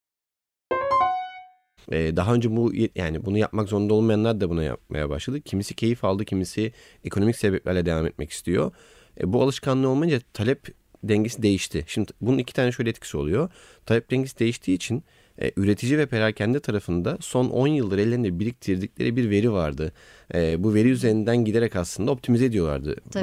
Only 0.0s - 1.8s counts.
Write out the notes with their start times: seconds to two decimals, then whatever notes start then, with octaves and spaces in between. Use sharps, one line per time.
0.71 C5
0.81 C#5
0.91 C6
1.01 F#5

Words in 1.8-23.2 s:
Ee, daha önce bu yani bunu yapmak zorunda olmayanlar da buna yapmaya başladı. Kimisi keyif aldı kimisi ekonomik sebeplerle devam etmek istiyor. E, bu alışkanlığı olmayınca talep dengesi değişti. Şimdi bunun iki tane şöyle etkisi oluyor. Talep dengesi değiştiği için e, üretici ve perakende tarafında son 10 yıldır ellerinde biriktirdikleri bir veri vardı. E, bu veri üzerinden giderek aslında optimize ediyorlardı Tabii.